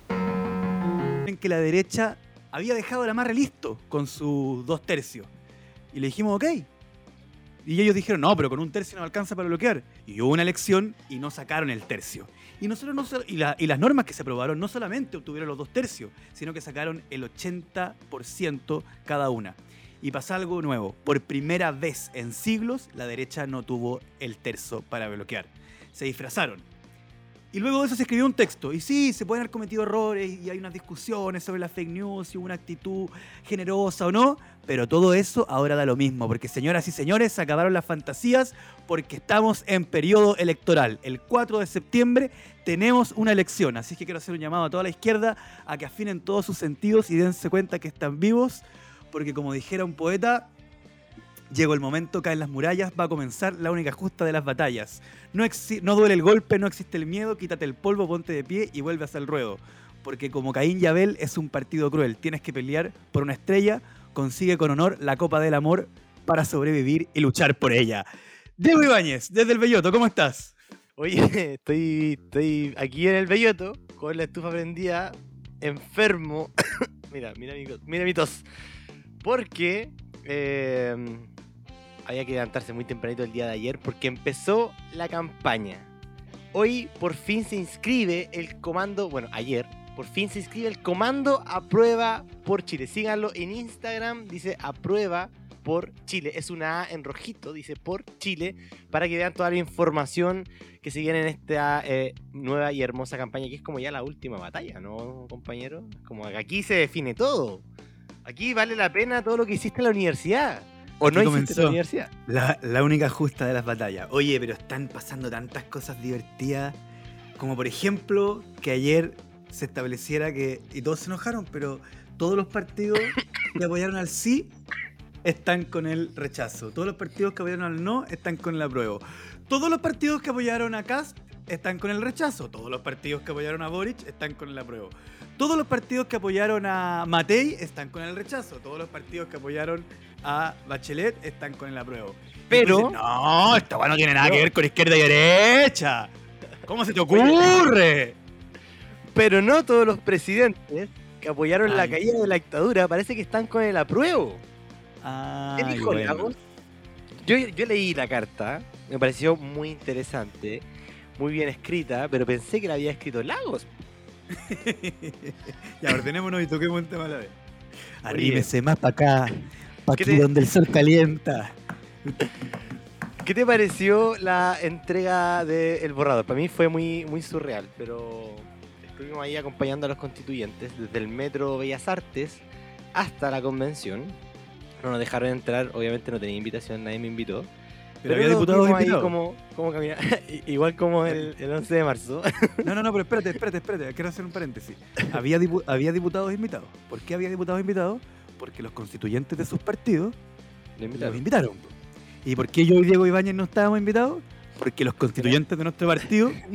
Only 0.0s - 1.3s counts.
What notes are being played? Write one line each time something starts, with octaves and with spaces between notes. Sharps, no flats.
F#2 A#4
F#2
F#2
F#2
F3
C#3